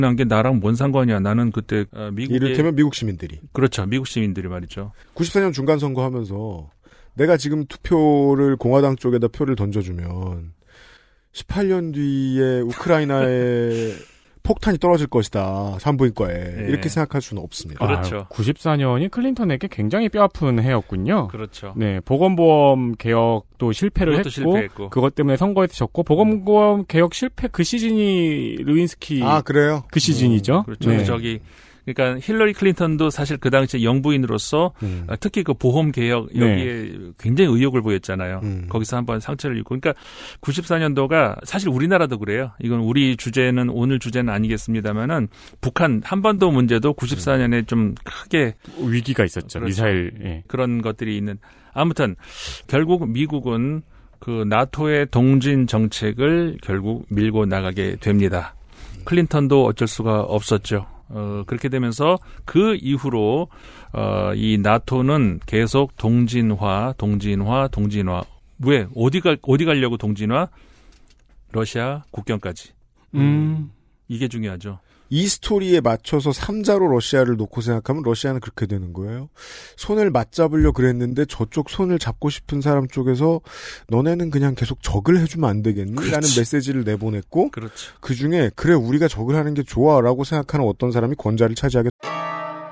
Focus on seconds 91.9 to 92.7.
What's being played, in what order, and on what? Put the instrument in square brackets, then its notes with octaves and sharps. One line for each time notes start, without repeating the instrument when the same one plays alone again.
[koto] C#3 E3 C#4 [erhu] D#4 [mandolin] A4 C#5 E5 [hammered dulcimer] D6